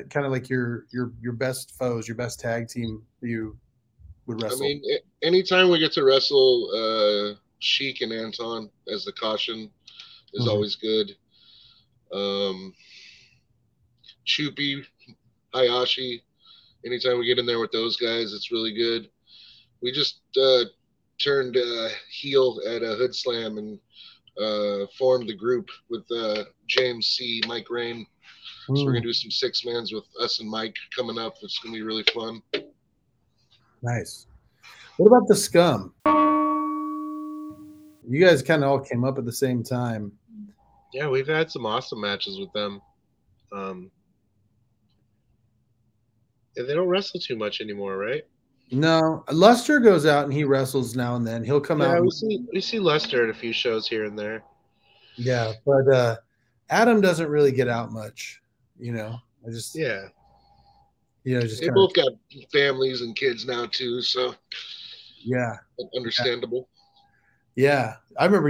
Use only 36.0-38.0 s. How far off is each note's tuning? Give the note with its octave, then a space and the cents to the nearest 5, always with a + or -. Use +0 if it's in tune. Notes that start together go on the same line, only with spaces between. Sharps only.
D#4 -35 C#6 +30